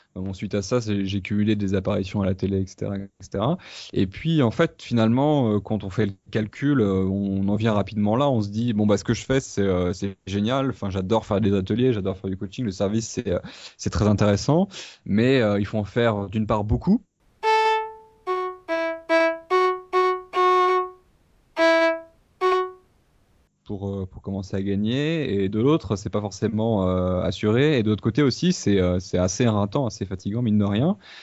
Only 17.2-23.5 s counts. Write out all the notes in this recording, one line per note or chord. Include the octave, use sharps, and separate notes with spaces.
A4
F#4
E4
E4
F#4
F#4
F#4
E4
F#4